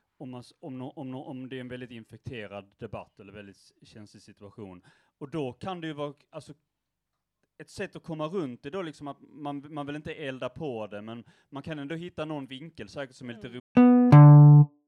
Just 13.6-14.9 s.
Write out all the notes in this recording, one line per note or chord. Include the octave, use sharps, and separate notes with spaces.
B3
D3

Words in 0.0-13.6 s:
om, man, om, nå- om, nå- om det är en väldigt infekterad debatt eller väldigt känslig situation. Och då kan det ju vara, alltså ett sätt att komma runt det då liksom att man, man vill inte elda på det, men man kan ändå hitta någon vinkel säkert som är lite Mm.